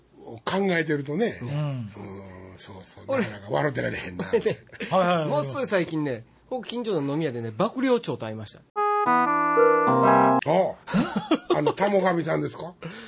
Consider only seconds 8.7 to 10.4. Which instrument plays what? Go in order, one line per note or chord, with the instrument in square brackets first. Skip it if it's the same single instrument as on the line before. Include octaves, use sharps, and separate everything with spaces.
[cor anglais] G#4
[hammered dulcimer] E3 [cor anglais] B3
[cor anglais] D4
[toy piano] A#4 B4
[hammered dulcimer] C3 A#3 C4
[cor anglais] G3 [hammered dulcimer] E5 G#5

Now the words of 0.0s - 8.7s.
考えてるとね、うん。そうそうそう、なかなか笑ってられへんな。はいはい。もうすぐ最近ね、僕近所の飲み屋でね、幕僚長と会いました。